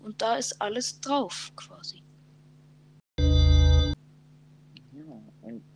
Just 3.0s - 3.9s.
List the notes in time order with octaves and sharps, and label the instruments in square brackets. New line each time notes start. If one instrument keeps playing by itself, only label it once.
[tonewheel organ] G#1 D#2 C3 D4 B4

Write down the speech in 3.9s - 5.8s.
Ja, und